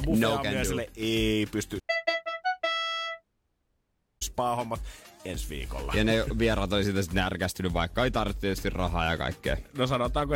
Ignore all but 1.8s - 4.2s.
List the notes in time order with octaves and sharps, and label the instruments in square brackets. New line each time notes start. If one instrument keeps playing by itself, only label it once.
[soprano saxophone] E5
E5
E5
F#5
E5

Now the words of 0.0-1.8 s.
No buffet aamiaiselle? Ei pysty.